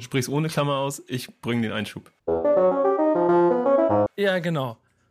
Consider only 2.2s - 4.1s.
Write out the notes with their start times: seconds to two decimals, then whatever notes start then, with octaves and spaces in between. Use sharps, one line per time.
2.28 E2
2.45 D4
2.57 F#3
2.71 C#4
2.84 G4
2.98 D#4
3.15 F3
3.29 F3
3.51 B3
3.66 C#4
3.78 E4
3.90 G#2